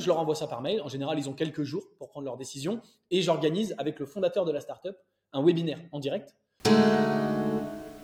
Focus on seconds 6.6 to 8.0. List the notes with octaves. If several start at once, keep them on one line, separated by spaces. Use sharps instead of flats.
D3 G#3 A3 D#4 F#4